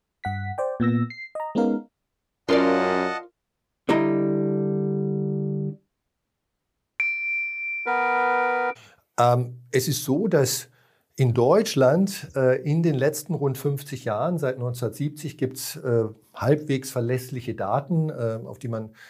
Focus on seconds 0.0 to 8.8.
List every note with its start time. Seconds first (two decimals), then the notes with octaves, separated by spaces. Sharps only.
0.24 G2 F#5 B6
0.58 C5 D5 G5
0.80 A#2 B3 E6 A#6
1.10 C7
1.35 D#5 A#5
1.55 G#3 B3 C#4 D#4 A#4 F5
2.49 F#2 C#4 F4 A#4 D5 D#5 F#5 A5
3.89 D3 G3 E4 D#5 A#5
7.00 D7
7.86 B3 A#4 B4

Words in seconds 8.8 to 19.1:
Ähm, es ist so, dass In Deutschland äh, in den letzten rund 50 Jahren, seit 1970, gibt es äh, halbwegs verlässliche Daten, äh, auf die man